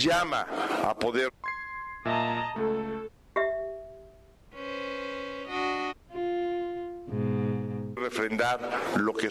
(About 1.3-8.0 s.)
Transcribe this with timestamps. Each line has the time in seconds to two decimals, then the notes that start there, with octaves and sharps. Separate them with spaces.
1.44 C6 G#6 C7
2.05 A#2 D#5 E5 A5 A#5
2.56 C#2 A3 A4
3.36 G4 E5
4.54 C#4 B4 C5
5.48 D4 F#4 D#5
6.12 F4
7.09 G#2 B2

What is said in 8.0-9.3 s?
refrendar lo que